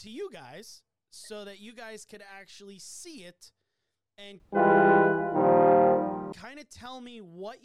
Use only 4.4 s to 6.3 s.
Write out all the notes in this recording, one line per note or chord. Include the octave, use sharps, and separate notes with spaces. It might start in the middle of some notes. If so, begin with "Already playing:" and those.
E3 G3 G#3 F4 B4
A#2 D#3 F3 G3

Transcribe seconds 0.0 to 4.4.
to you guys so that you guys could actually see it and